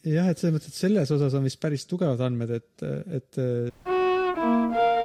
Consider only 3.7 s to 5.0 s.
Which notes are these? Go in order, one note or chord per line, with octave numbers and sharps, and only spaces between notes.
F#4
A#3 E4
A#4 F5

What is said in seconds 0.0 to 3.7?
jah, et selles mõttes, et selles osas on vist päris tugevad andmed, et, et